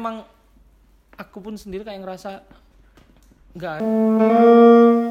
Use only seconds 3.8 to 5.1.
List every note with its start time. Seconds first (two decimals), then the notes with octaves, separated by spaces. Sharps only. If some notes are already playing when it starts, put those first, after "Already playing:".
Already playing: A3
4.20 A3
4.30 A#3